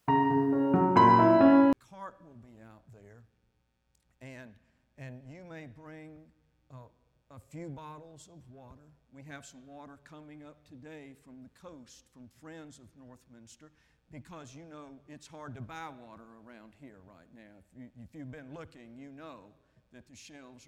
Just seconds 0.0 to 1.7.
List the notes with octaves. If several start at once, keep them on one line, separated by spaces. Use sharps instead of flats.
C#3 A#5
C#3
C#4
F#3
A#2 B5
E4
C#4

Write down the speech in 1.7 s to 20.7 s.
cart will be out there, and, and you may bring a few bottles of water. We have some water coming up today from the coast, from friends of Northminster, because you know it's hard to buy water around here right now. If, you, if you've been looking, you know that the shelves